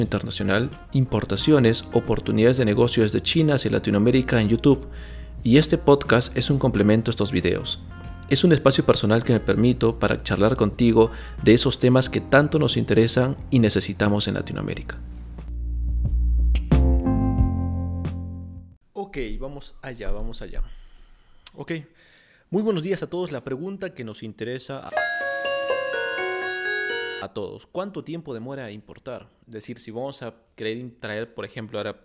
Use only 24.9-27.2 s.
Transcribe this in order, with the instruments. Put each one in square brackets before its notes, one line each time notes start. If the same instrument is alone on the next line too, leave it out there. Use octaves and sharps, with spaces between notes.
[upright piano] D#5
[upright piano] F5 [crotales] G#6
[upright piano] C#5 [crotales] G#6
[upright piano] C#5 [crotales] F7
[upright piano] C5 [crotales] F7
[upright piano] A#4 [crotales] F#6
[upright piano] F#4 [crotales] C#7
[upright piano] F#4 [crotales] G#6
[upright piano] G#4 [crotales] G#6
[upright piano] A#4 [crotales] F#7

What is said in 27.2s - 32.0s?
a todos, ¿cuánto tiempo demora importar? Es decir, si vamos a querer traer, por ejemplo, ahora